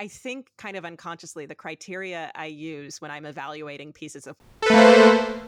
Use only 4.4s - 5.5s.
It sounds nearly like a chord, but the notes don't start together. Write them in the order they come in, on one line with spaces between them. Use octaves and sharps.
A4 B4 A3 A#3 C5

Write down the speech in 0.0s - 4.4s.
I think kind of unconsciously the criteria I use when I'm evaluating pieces of